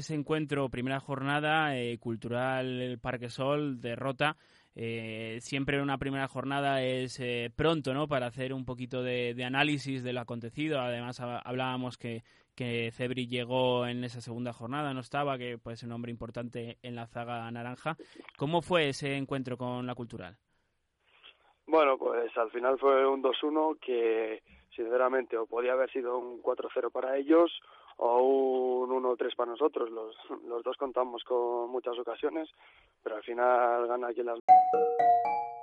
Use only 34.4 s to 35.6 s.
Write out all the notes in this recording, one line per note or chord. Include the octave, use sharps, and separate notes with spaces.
F#5
A#4
F5
G#5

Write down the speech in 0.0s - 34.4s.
ese encuentro, primera jornada, eh, cultural el Parque Sol, derrota? Eh, siempre una primera jornada es eh, pronto, ¿no? Para hacer un poquito de, de, análisis de lo acontecido. Además, hablábamos que, que Cebri llegó en esa segunda jornada, no estaba, que puede ser un hombre importante en la zaga naranja. ¿Cómo fue ese encuentro con la cultural? Bueno, pues al final fue un 2-1 que sinceramente o podía haber sido un 4-0 para ellos o un 1-3 para nosotros. Los, los dos contamos con muchas ocasiones, pero al final gana quien las